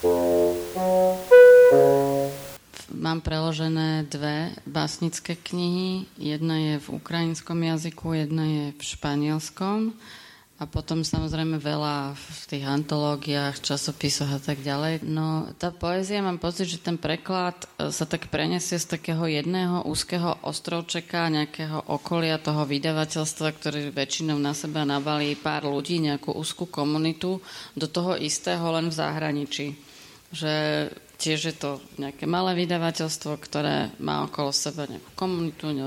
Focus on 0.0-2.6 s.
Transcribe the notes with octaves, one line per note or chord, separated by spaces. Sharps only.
F2
F#3
B4
C#3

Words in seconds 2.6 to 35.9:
mám preložené dve básnické knihy. Jedna je v ukrajinskom jazyku, jedna je v španielskom. A potom samozrejme veľa v tých antológiách, časopisoch a tak ďalej. No tá poézia, mám pocit, že ten preklad e, sa tak prenesie z takého jedného úzkeho ostrovčeka, nejakého okolia toho vydavateľstva, ktorý väčšinou na seba nabalí pár ľudí, nejakú úzkú komunitu, do toho istého len v zahraničí. Že tiež je to nejaké malé vydavateľstvo, ktoré má okolo seba nejakú komunitu,